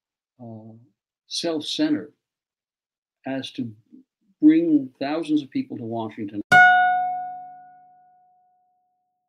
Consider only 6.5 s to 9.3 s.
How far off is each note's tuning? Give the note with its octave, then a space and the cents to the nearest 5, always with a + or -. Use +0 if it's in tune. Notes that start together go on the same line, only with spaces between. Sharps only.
F#5 -25